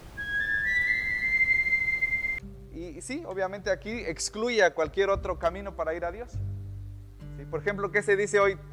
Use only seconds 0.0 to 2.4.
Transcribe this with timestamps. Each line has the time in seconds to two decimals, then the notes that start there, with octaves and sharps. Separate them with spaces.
0.18 G#6
0.40 A6
0.65 B6
0.82 B6
0.87 C7